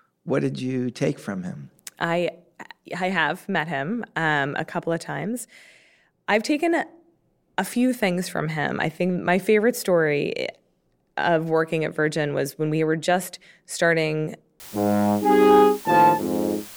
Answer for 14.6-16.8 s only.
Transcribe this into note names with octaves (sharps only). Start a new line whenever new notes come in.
G#2
G3 C4 D#4 G4 G#4
A1 D#2 F3 A5
F2 G#2